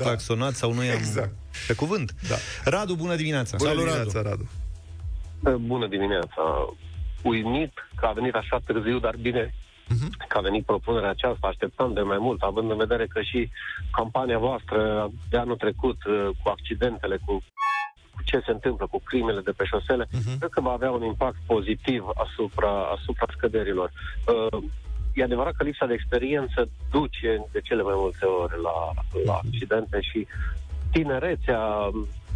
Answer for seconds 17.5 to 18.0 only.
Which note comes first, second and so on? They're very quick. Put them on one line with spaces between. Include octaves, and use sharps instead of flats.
C#6 A5 G#5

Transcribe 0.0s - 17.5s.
claxonat sau nu i-am... Exact. Pe cuvânt. Da. Radu, bună dimineața! Bună Salut, dimineața, Radu. Bună dimineața! Uimit că a venit așa târziu, dar bine că a venit propunerea aceasta, așteptam de mai mult, având în vedere că și campania voastră de anul trecut uh, cu accidentele, cu,